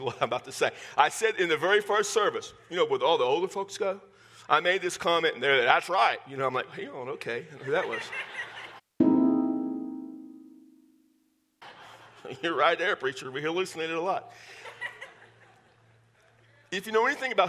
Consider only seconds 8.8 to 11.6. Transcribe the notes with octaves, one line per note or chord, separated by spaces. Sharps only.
G#3 A#3 C4 D#4 E4